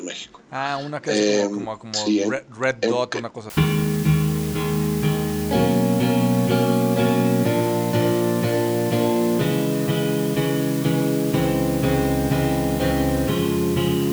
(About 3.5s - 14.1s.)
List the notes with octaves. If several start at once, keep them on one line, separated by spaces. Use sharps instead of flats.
D#2 D#3 G#3
D#2 D#3 G#3
D#2 D#3 G#3
D#2 D#3 G#3
B2 F#3 A#3 C#4
B2 F#3 A#3 C#4
B2 F#3 A#3 C#4
B2 F#3 A#3 C#4
A#2 F3 A#3 D4
A#2 F3 A#3 D4
A#2 F3 A#3 D4
A#2 F3 A#3 D4
C#3 E3 G#3
C#3 E3 G#3
C#3 E3 G#3
C#3 E3 G#3
C#2 C#3 E3 G#3 C4
C#2 C#3 E3 G#3 C4
C#2 C#3 E3 G#3 C4
C#2 C#3 E3 G#3 C4
F2 C#3 F3 G#3
F2 C#3 F3 G#3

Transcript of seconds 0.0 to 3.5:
a México. Ah, una que es como, como, como sí, Red, Red en, Dot, en, una cosa